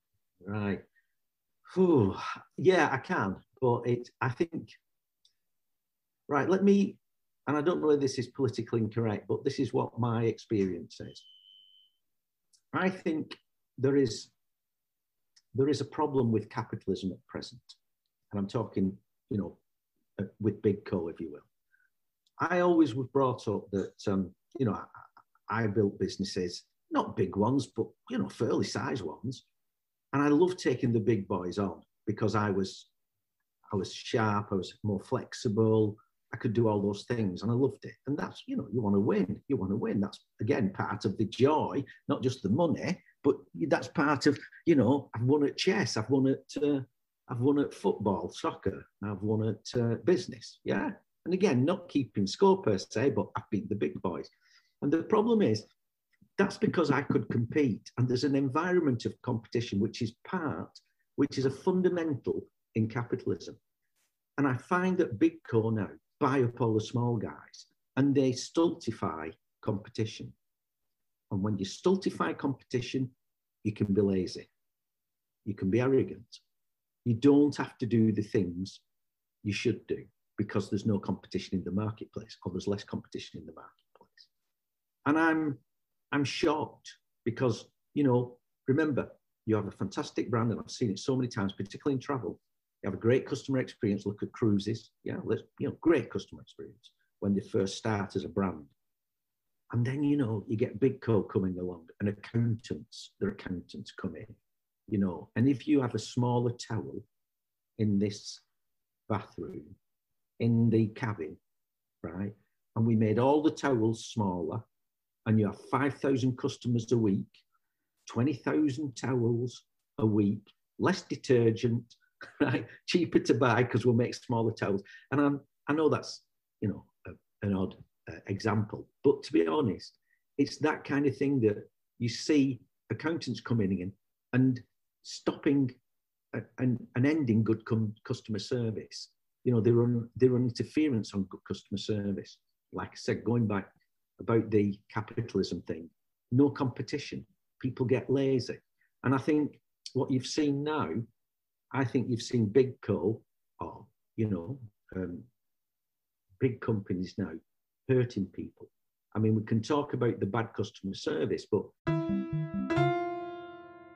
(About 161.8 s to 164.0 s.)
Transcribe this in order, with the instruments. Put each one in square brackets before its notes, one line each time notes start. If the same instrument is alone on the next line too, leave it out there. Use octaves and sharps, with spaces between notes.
[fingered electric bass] D#3 [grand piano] E4
[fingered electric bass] G3 C4
D#3
G3
C4
[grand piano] E4
[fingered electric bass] C#3 [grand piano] F4